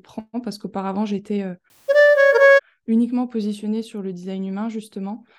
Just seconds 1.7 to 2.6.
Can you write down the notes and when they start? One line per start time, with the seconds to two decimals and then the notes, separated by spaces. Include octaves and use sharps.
1.88 C#5
1.94 D5
2.16 C#5
2.34 A#4
2.39 C#5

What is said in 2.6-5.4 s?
uniquement positionnée sur le design humain justement.